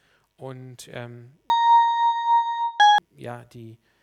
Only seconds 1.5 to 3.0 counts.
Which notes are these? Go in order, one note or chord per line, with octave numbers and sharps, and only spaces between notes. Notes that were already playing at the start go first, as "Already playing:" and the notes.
Already playing: A#5
G#5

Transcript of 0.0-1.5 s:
und ähm,